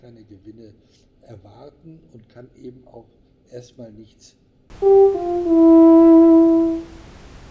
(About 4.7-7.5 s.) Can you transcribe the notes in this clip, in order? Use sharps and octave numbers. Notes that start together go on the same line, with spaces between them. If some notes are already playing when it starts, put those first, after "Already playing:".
G4
F4
E4